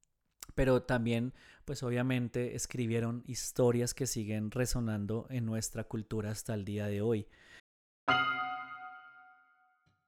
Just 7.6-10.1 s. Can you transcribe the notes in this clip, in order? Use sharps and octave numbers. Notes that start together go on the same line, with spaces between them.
F#5 D#6 F6 C7 F#7